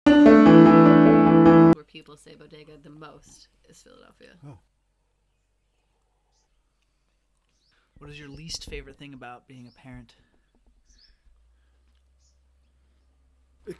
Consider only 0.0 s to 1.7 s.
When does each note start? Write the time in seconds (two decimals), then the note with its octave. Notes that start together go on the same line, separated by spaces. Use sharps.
0.06 D4
0.26 A3
0.46 E3
0.66 E3
0.85 D4
1.06 A3
1.26 E3
1.46 E3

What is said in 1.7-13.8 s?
where people say bodega the most is Philadelphia. Oh. What is your least favorite thing about being a parent? It